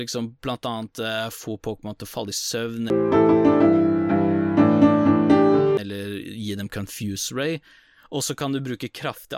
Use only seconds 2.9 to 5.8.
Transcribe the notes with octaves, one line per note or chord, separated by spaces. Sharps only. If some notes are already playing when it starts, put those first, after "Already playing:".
Already playing: A2 E3 G4 C5
A2 E3 E4 A4
E4
D4
G2 E3 E4
G2 E3
A2 E3 D4
D4
A2 E3 D4
D4 G4
D3